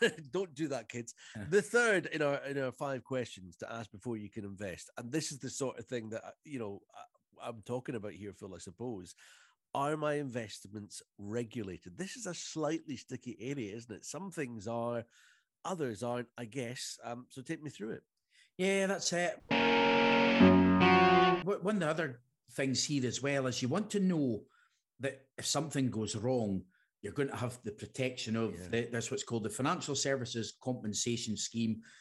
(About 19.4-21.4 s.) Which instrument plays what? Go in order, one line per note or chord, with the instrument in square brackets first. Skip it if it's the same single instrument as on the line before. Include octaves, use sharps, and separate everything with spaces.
[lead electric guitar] A#3 C#4 [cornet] A#4
[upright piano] F#2
[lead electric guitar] F3 [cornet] F#4